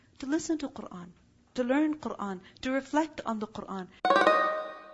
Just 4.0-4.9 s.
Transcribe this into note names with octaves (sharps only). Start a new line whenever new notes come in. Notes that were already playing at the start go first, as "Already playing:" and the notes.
F#5
C#5
G4
F#5
D#5